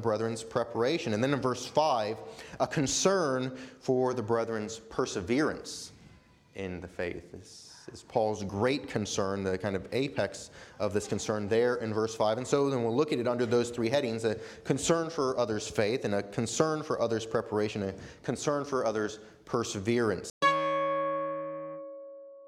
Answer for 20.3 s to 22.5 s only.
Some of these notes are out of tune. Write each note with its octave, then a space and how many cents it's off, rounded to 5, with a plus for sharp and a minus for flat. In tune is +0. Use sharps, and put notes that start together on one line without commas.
D#3 +10 C#5 +0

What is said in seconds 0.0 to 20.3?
brethren's preparation. And then in verse 5, a concern for the brethren's perseverance in the faith. This is Paul's great concern, the kind of apex of this concern there in verse 5. And so then we'll look at it under those three headings a concern for others' faith, and a concern for others' preparation, a concern for others' perseverance.